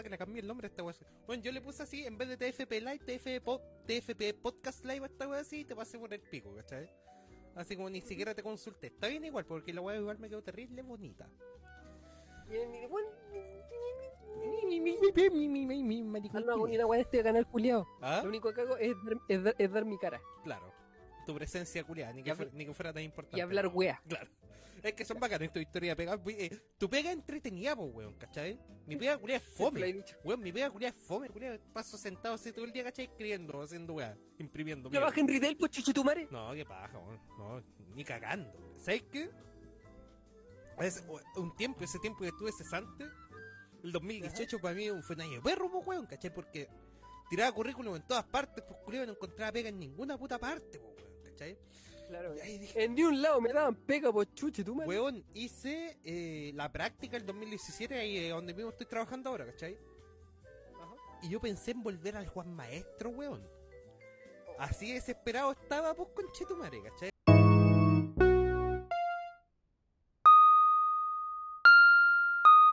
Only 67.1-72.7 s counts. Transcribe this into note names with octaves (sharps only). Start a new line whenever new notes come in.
G#2 E3 D#4 C#6 E7
B1 F#4
F5
D#6
F6
D#6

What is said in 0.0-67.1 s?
Que le cambié el nombre a esta wea. Bueno, yo le puse así, en vez de TFP live, TFP, po- TFP podcast live a esta wea así y te pasé por el pico, ¿cachai? Así como ni siquiera te consulté. Está bien igual, porque la wea igual me quedó terrible bonita. Ah, no, ni una weá de este canal culiado. ¿Ah? Lo único que hago es dar, es dar- es dar mi cara Claro. Tu presencia culiada, ni, que fuera- ni que fuera tan importante. y hablar weá. Claro. Es que son bacanas tu historia pega. Eh, tu pega entretenida, pues, weón, ¿cachai? Mi pega culiada es fome. Weón, mi pega culiada es fome, culiada. Paso sentado así todo el día, ¿cachai? Escribiendo, haciendo weá, imprimiendo. Trabaja en retail, pues chuchetumare. No, qué paja, weón. No, ni cagando. ¿Sabes qué? Es un tiempo, ese tiempo que estuve cesante, el 2018 para mí fue un año de perro, pues, weón, ¿cachai? Porque tiraba currículum en todas partes, pues, culiado, no encontraba pega en ninguna puta parte, pues, weón, ¿cachai? Claro. Y ahí dije, En de un lado me daban pega, pues chuchetumare. Weón, hice eh, la práctica el 2017 ahí eh, donde mismo estoy trabajando ahora, ¿cachai? Ajá. Y yo pensé en volver al Juan Maestro, weón. Así desesperado estaba, pues, con Chetumare, ¿cachai?